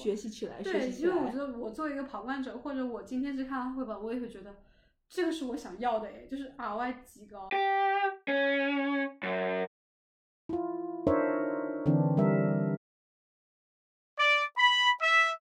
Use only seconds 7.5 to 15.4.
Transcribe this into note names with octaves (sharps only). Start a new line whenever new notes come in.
G4
C#4
F#2
E4 F4
D4 D#4 A#4 C5 C#5 E5
D3 E3 C4 D4
G3 A#4 E5
D5
B5
E5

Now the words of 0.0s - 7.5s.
学习起来，对，因为我觉得我作为一个旁观者，或者我今天去看他绘本，我也会觉得 这个是我想要的哎，就是 RY 极高。